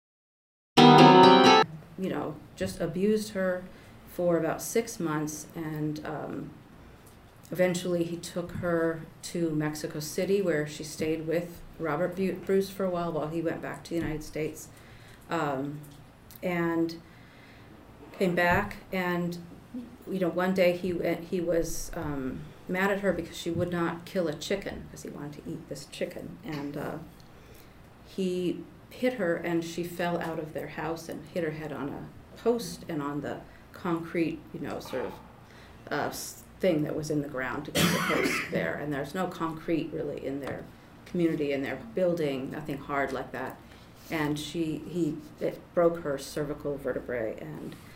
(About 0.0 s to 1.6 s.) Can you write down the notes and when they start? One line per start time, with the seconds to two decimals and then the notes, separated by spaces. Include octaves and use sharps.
0.77 D#3 G3 B3 E4
0.98 F#3 B3 C4 E4
1.23 G3 G5
1.44 A4 G#5 A#5 B5